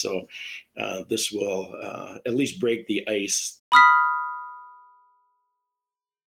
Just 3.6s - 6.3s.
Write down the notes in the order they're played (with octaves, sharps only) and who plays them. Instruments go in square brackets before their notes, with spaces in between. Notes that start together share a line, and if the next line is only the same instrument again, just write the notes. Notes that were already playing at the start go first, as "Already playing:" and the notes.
[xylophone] B5 D#6 F6 B6